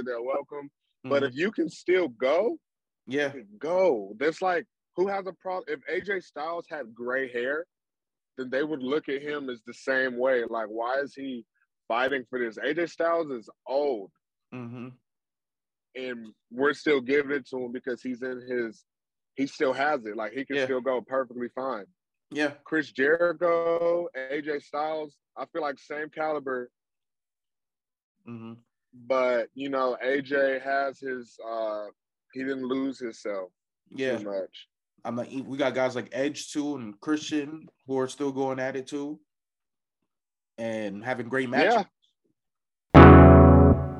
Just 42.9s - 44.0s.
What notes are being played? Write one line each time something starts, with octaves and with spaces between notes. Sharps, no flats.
E2 C#3 E3 F#3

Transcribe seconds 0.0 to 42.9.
They're welcome. But Mhm. if you can still go, yeah, go. There's like who has a problem? If AJ Styles had gray hair, then they would look at him as the same way. Like, why is he fighting for this? AJ Styles is old, hmm and we're still giving it to him because he's in his. He still has it. Like he can Yeah. still go perfectly fine. Yeah, Chris Jericho, AJ Styles. I feel like same caliber. hmm but you know, AJ has his. uh He didn't lose himself Yeah, too much. I'm like we got guys like Edge too and Christian who are still going at it too, and having great matches. Yeah.